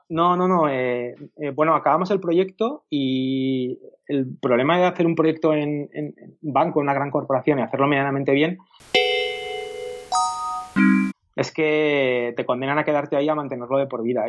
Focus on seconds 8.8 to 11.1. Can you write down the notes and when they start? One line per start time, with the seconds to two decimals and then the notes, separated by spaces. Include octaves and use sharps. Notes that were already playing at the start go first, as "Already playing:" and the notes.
8.94 G#4 A4 B4 F#5 C7 F#7
10.12 F#5 A#5 D#6
10.76 G3 C4 D#4 D7